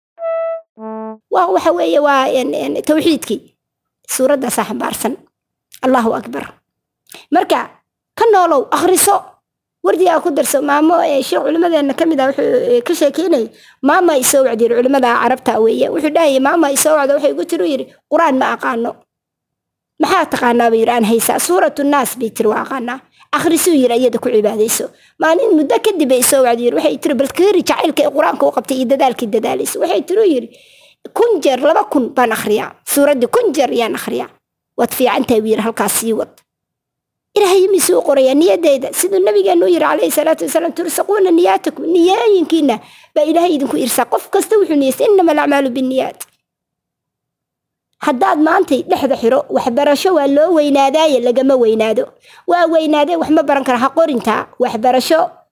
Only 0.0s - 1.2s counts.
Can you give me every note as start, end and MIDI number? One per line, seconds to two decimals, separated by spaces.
0.20 0.56 76
0.80 1.12 57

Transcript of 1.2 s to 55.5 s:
Waa waxa weeye waa tawxiidkii. Suuraddaasaa xambaarsan allahu akbar. Marka ka noolow akhriso wardigaa ku darso maamo ee sheekh culimadeena ka mid ah wuxuu ka sheekeynayay maama isoo wacdi yiri culimada carabta weeye. Wuxuu dhahayay maama isoo wacda waxay igu tiri yidhi qur'aan ma aqaano. Maxaa taqaanaa? buu yidhi aan haysaa. Suuratu naas bay tiri waa aqaanaa. Akhrisuu yidhi iyada ku cibaadayso. Maalin muddo kadib bay isoo wacdi yiri. Waxay tiri bal keeri jacaylka ee qur'aanka u qabtay iyo dadaalkii dadaalayso waxay tiri yidhi kun jeer laba kun baan akhriyaa. Suuraddii kun jeer yaan akhriyaa. Waad fiican tahay buu yidhi halkaas sii wad ilaahay misuu qorayaa niyadeyda. Siduu nabigeenu yiri calayhi salaatu wasalaam tursaquuna niyaatakum. Niyooyinkiina baa ilaahay idinku irsaa. Qof kasta wuxuu niyeystay innama alacmaalu binniyaat. Haddaad maantay dhexda xiro waxbarasho waa loo weynaadaaye lagama weynaado. Waa weynaadee wax ma baran kara ha qorintaa waxbarasho